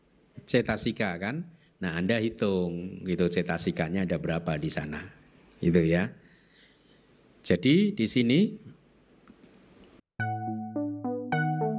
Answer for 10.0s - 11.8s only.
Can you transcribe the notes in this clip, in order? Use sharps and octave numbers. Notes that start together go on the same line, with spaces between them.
A2 F#5
A2
D4
B3
D#3 F#5
A3